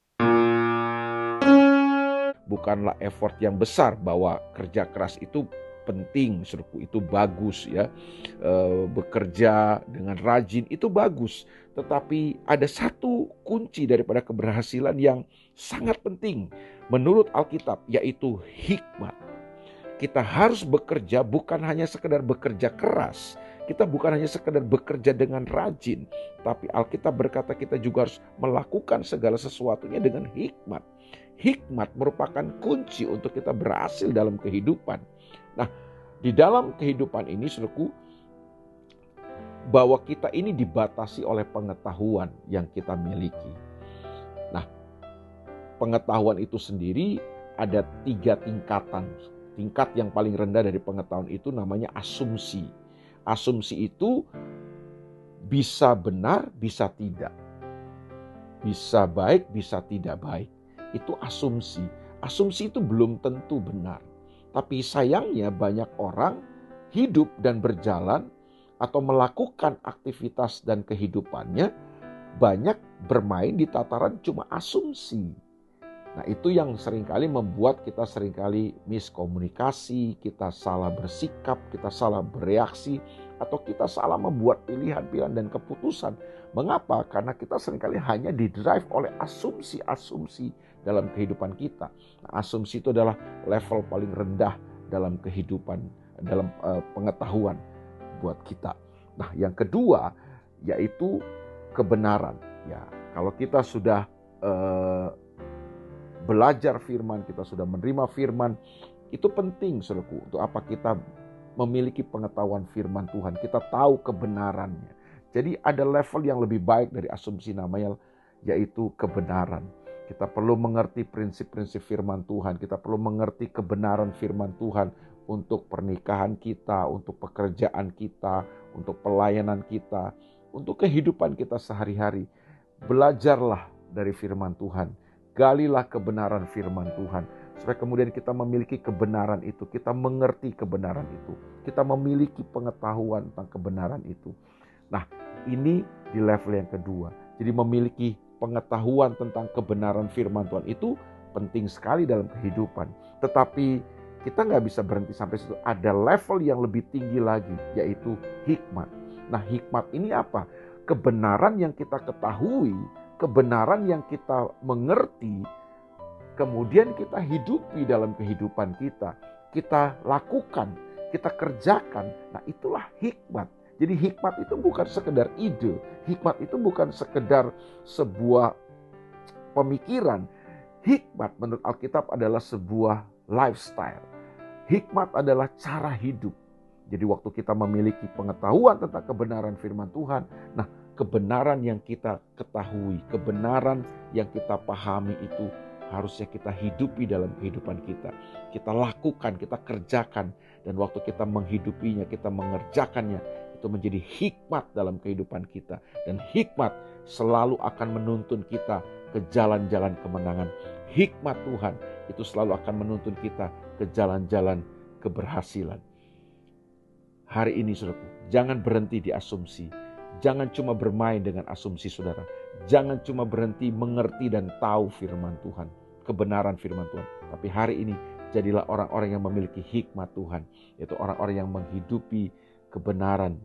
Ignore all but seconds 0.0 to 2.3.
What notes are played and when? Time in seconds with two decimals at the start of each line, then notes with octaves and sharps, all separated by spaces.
0.20 A#2
1.42 C#4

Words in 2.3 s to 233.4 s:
bukanlah effort yang besar bahwa kerja keras itu penting, suruhku itu bagus ya. E, bekerja dengan rajin itu bagus, tetapi ada satu kunci daripada keberhasilan yang sangat penting menurut Alkitab yaitu hikmat. Kita harus bekerja bukan hanya sekedar bekerja keras, kita bukan hanya sekedar bekerja dengan rajin, tapi Alkitab berkata kita juga harus melakukan segala sesuatunya dengan hikmat. Hikmat merupakan kunci untuk kita berhasil dalam kehidupan. Nah, di dalam kehidupan ini, saudaraku, bahwa kita ini dibatasi oleh pengetahuan yang kita miliki. Nah, pengetahuan itu sendiri ada tiga tingkatan. Tingkat yang paling rendah dari pengetahuan itu namanya asumsi. Asumsi itu bisa benar, bisa tidak. Bisa baik, bisa tidak baik. Itu asumsi. Asumsi itu belum tentu benar. Tapi sayangnya banyak orang hidup dan berjalan atau melakukan aktivitas dan kehidupannya banyak bermain di tataran cuma asumsi. Nah itu yang sering kali membuat kita sering kali miskomunikasi, kita salah bersikap, kita salah bereaksi, atau kita salah membuat pilihan-pilihan dan keputusan. Mengapa? Karena kita sering kali hanya didrive oleh asumsi-asumsi dalam kehidupan kita. Nah, asumsi itu adalah level paling rendah dalam kehidupan, dalam uh, pengetahuan buat kita. Nah, yang kedua yaitu kebenaran. Ya, kalau kita sudah uh, belajar firman, kita sudah menerima firman, itu penting, saudaraku, untuk apa kita memiliki pengetahuan firman Tuhan, kita tahu kebenarannya. Jadi ada level yang lebih baik dari asumsi namanya yaitu kebenaran. Kita perlu mengerti prinsip-prinsip firman Tuhan. Kita perlu mengerti kebenaran firman Tuhan untuk pernikahan kita, untuk pekerjaan kita, untuk pelayanan kita, untuk kehidupan kita sehari-hari. Belajarlah dari firman Tuhan. Galilah kebenaran firman Tuhan. Supaya kemudian kita memiliki kebenaran itu. Kita mengerti kebenaran itu. Kita memiliki pengetahuan tentang kebenaran itu. Nah ini di level yang kedua. Jadi memiliki pengetahuan tentang kebenaran firman Tuhan itu penting sekali dalam kehidupan. Tetapi kita nggak bisa berhenti sampai situ. Ada level yang lebih tinggi lagi, yaitu hikmat. Nah hikmat ini apa? Kebenaran yang kita ketahui, kebenaran yang kita mengerti, kemudian kita hidupi dalam kehidupan kita. Kita lakukan, kita kerjakan. Nah itulah hikmat. Jadi hikmat itu bukan sekedar ide, hikmat itu bukan sekedar sebuah pemikiran. Hikmat menurut Alkitab adalah sebuah lifestyle. Hikmat adalah cara hidup. Jadi waktu kita memiliki pengetahuan tentang kebenaran firman Tuhan, nah kebenaran yang kita ketahui, kebenaran yang kita pahami itu harusnya kita hidupi dalam kehidupan kita. Kita lakukan, kita kerjakan. Dan waktu kita menghidupinya, kita mengerjakannya, itu menjadi hikmat dalam kehidupan kita. Dan hikmat selalu akan menuntun kita ke jalan-jalan kemenangan. Hikmat Tuhan itu selalu akan menuntun kita ke jalan-jalan keberhasilan. Hari ini saudaraku, jangan berhenti di asumsi. Jangan cuma bermain dengan asumsi saudara. Jangan cuma berhenti mengerti dan tahu firman Tuhan, kebenaran firman Tuhan. Tapi hari ini jadilah orang-orang yang memiliki hikmat Tuhan, yaitu orang-orang yang menghidupi kebenaran